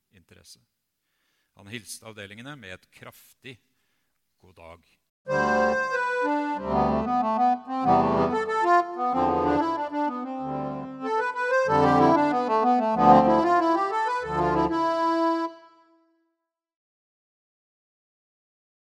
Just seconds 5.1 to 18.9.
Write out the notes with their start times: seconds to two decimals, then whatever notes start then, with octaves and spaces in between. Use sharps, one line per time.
5.28 D2 D3 G3 C5
5.93 B4
6.24 D4
6.56 D2 C3 G3 C4
6.72 B3
6.88 A3
7.04 B3
7.20 A3
7.36 B3
7.68 C4
7.84 E2 C3 E3 G3 B3
7.99 A3
8.16 B3
8.32 A4
8.47 A4
8.63 F4
8.96 B3
9.12 E2 D3 F3 C4
9.28 B3
9.44 D4
9.59 E4
9.75 D4
9.92 D4
10.07 B3
10.23 C4
10.40 D2 D3 G3
11.04 A4
11.18 B4
11.34 B4
11.50 C5
11.67 F2 D3 G3 A4
11.82 G4
11.99 E4
12.15 D4
12.31 B3
12.47 A3
12.62 B3
12.78 A3
12.94 D2 D3 F3 B3
13.10 C4
13.27 E4
13.43 F4
13.58 E4
13.74 G4
13.91 A4
14.06 B4
14.22 D2 D3 F3 A4
14.38 F4
14.54 E4
14.70 E4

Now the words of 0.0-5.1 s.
interesse. Han hilste avdelingene med et kraftig 'god dag,